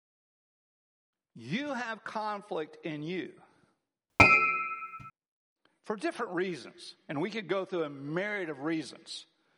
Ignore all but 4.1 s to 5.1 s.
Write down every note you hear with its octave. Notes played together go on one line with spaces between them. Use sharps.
E6 C7 D7 D#7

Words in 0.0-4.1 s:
You have conflict in you